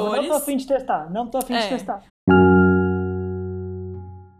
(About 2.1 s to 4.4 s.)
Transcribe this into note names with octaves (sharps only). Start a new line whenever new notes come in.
F#2 F#4 G#5 F6